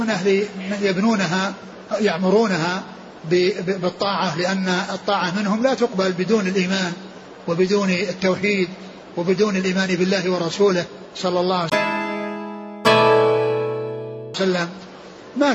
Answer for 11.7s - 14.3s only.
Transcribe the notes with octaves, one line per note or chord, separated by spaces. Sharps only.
G#3 E4 G#4 A5
B2 A3 E4 D5 E5 G#5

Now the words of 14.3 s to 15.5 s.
وسلم. ما